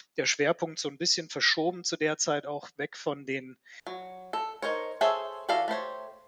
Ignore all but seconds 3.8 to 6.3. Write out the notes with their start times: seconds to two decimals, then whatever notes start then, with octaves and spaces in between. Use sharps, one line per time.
3.87 F#3
4.33 A4
4.62 D#4 A#4 C5 C#5
5.01 G#4 A4 C5 C#5 E5
5.49 E3 F#4 A4 D5 F5
5.68 A3 G4 C5 C#5